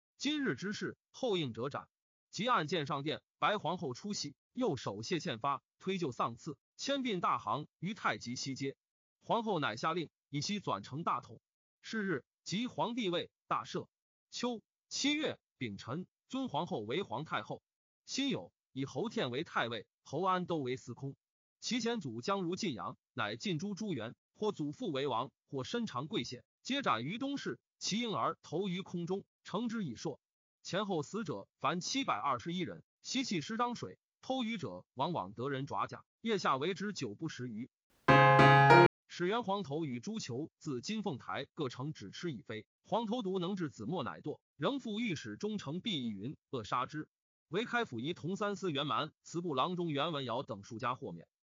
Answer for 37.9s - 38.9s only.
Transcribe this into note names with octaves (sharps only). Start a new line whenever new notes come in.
C#3 C5
C#3
F3 A#4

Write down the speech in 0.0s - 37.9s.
今日之事，后应者斩。”即案见上殿，白皇后出席，又手谢欠发，推就丧赐，迁并大行于太极西街。皇后乃下令，以西转成大统。是日，即皇帝位，大赦。秋七月丙辰，尊皇后为皇太后。辛酉，以侯天为太尉，侯安都为司空。其前祖将如晋阳，乃晋诸朱元，或祖父为王，或身长贵显，皆斩于东市。其婴儿投于空中，成之以硕。前后死者凡七百二十一人，吸气十张水，偷鱼者往往得人爪甲，腋下为之久不食鱼。